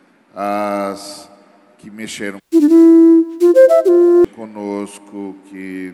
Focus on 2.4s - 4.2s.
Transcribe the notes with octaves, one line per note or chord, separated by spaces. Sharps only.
E4
D4
E4
F4
C5
E5
G4
F4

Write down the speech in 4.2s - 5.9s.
conosco, que